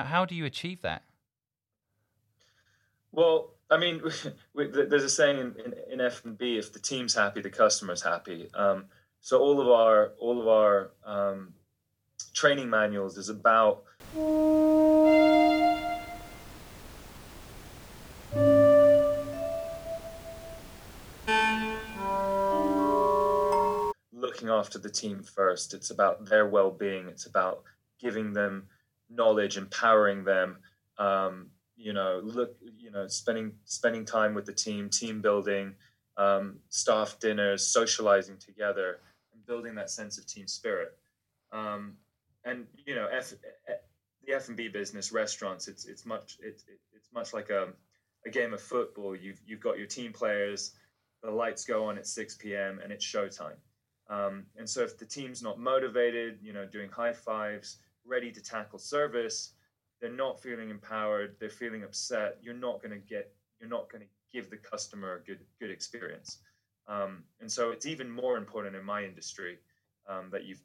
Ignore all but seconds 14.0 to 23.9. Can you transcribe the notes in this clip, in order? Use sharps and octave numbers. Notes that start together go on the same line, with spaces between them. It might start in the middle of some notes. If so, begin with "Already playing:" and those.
D#4
F5
A2 C#4 D5
E5
A3
G3
D4 D#4 E5
G#4 C6 C#6
A#5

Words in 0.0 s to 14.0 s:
how do you achieve that? Well, I mean, there's a saying in, in, in F and B: if the team's happy, the customer's happy. Um, so all of our all of our um, training manuals is about